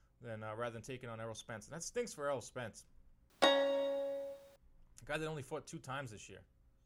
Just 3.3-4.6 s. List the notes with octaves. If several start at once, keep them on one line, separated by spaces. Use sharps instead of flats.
C#4 A#5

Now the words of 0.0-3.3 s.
than uh, rather than taking on Errol Spence. And that stinks for Errol Spence,